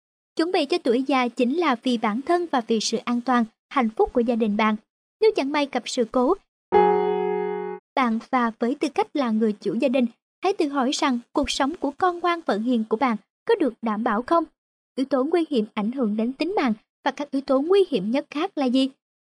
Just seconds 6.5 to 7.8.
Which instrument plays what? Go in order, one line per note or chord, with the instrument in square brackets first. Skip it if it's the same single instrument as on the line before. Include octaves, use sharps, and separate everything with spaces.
[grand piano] F#3 G#4